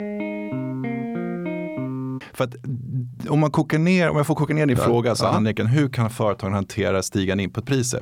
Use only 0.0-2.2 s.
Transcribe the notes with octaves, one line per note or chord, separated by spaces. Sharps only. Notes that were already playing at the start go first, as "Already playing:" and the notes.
Already playing: G#3
D#4
C3
A#3
F3
D#4
C3